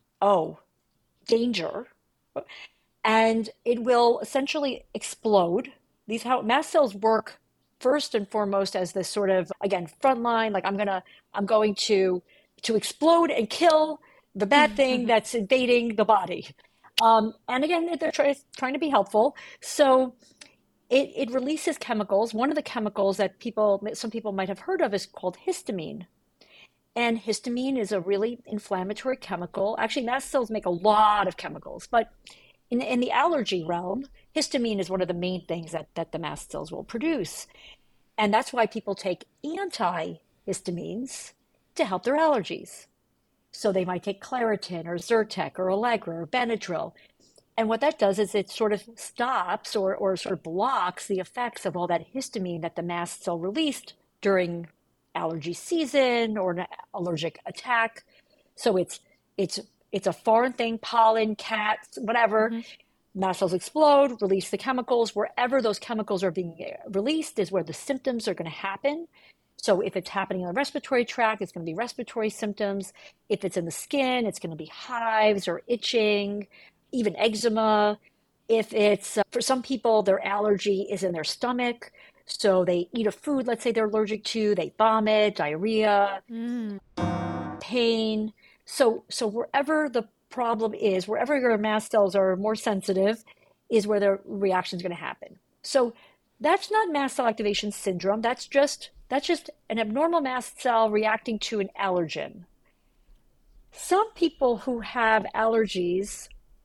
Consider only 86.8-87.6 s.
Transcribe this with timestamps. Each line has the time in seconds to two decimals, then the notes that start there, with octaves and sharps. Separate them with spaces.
86.98 E2 G#2 F3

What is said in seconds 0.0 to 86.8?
oh, danger. And it will essentially explode. These how mast cells work first and foremost as this sort of again frontline like i'm gonna i'm going to to explode and kill the bad thing that's invading the body um, and again they're try, trying to be helpful so it, it releases chemicals. One of the chemicals that people, some people might have heard of, is called histamine. And histamine is a really inflammatory chemical. Actually, mast cells make a lot of chemicals, but in, in the allergy realm, histamine is one of the main things that, that the mast cells will produce. And that's why people take antihistamines to help their allergies. So they might take Claritin or Zyrtec or Allegra or Benadryl and what that does is it sort of stops or, or sort of blocks the effects of all that histamine that the mast cell released during allergy season or an allergic attack. So it's it's it's a foreign thing, pollen, cats, whatever. Mm-hmm. Mast cells explode, release the chemicals. Wherever those chemicals are being released is where the symptoms are going to happen. So if it's happening in the respiratory tract, it's going to be respiratory symptoms. If it's in the skin, it's going to be hives or itching even eczema. If it's uh, for some people, their allergy is in their stomach. So they eat a food, let's say they're allergic to, they vomit, diarrhea, mm.